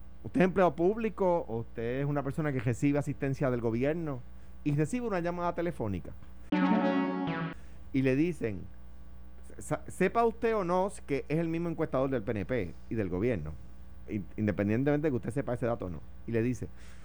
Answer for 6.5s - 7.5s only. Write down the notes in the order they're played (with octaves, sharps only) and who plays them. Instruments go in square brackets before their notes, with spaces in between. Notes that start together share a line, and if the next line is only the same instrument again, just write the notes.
[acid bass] F#3 [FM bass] D4
[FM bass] C#4
A3
C#4
[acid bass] E3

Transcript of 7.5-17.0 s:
y le dicen, sepa usted o no que es el mismo encuestador del PNP y del gobierno, in- independientemente de que usted sepa ese dato o no, y le dice,